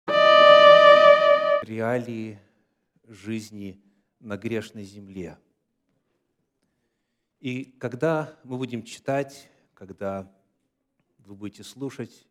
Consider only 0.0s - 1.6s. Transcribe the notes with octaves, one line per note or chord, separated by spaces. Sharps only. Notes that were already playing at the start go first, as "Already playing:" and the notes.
D5 D#5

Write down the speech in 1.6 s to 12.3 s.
реалии жизни на грешной земле. И когда мы будем читать, когда вы будете слушать,